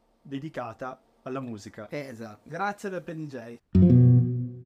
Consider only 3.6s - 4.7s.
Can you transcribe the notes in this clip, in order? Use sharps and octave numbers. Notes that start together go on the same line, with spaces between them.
F#2
F3
B2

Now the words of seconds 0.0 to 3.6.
dedicata alla musica. Eh, esatto. Grazie Beppe DJ.